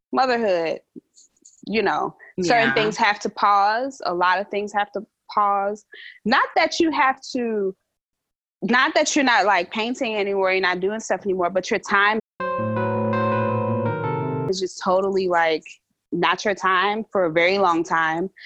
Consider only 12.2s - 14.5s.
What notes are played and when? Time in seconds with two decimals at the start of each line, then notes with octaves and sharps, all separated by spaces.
12.40 F#3 C5
12.58 A2
12.76 F#3 B4
12.95 A2
13.13 F#3 C5
13.32 A#2 B4
13.49 F#3
13.67 A#2
13.86 D#3 A#4
14.04 C3 A4
14.22 C3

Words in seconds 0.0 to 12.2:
motherhood, you know, certain yeah. things have to pause. A lot of things have to pause. Not that you have to, not that you're not like painting anymore, you're not doing stuff anymore, but your time